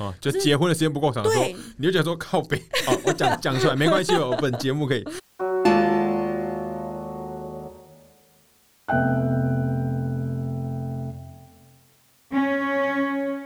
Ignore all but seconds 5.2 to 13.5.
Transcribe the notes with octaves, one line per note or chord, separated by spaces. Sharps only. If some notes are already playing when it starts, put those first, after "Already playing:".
F#3 F#4
D#2 G#3 F4 A4 D5 A5
F1 B3 E5 G5 F#6
C#4